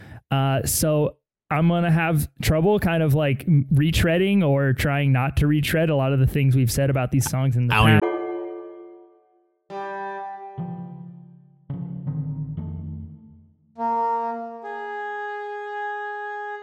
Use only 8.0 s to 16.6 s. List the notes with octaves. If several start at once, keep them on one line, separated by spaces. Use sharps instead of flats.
F4 A4 C#5 D#5 F#5 D6
G3
C#3 E3 F3
C#3 F3
A1 D3 D#3 C4
F2 D#3 A3
A#3
G#4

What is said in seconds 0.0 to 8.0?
Uh, so I'm gonna have trouble kind of like retreading or trying not to retread a lot of the things we've said about these songs in the I don't past.